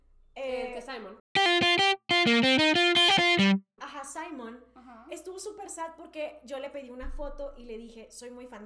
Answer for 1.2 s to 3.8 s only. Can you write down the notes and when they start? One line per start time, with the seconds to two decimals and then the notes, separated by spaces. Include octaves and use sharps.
1.36 G4
1.46 F4
1.62 F4
1.79 G4
2.11 F4
2.27 A#3
2.43 C4
2.59 D#4
2.75 F4
2.96 F4
3.08 G4
3.19 F4
3.39 G3